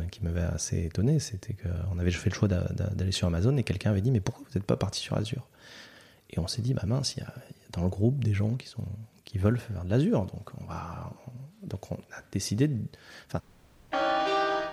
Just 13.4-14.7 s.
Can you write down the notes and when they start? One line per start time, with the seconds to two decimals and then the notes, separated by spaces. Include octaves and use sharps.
13.93 E3 C#4 D#4 D5 G5
14.26 G4